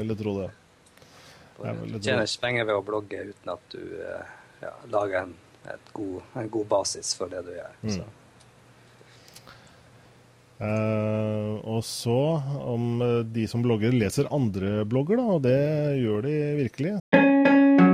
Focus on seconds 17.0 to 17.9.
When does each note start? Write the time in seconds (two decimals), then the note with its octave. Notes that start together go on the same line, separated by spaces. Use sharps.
17.14 C#4
17.45 C#4
17.78 F#3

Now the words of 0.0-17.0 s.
ville tro det. For jeg vil Du tjener ikke penger ved å blogge uten at du eh, ja, lager en, god, en god basis for det du gjør. Mm. Så. Uh, og så om de som blogger leser andre blogger, da, og det gjør de virkelig.